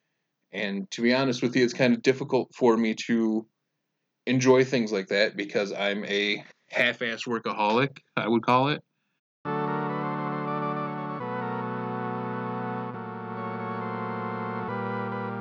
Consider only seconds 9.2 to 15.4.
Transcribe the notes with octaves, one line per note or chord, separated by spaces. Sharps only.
D3 F#3 A3 A4
A#4
B4
C5
C5
C5
D5
D5
D5
C#5
C#5
C#5
B2 F#3 A3 B4
A#4
A#2 F#3 A3
C#5
C#5
C5
A#2 G3 B4
B4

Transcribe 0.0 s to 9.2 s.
and to be honest with you it's kind of difficult for me to enjoy things like that because i'm a half-ass workaholic i would call it